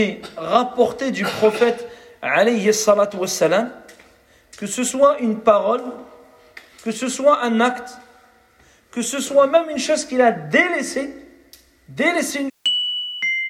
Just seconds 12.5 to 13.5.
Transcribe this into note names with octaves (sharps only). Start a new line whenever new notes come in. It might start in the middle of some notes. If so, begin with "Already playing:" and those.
F#7
C7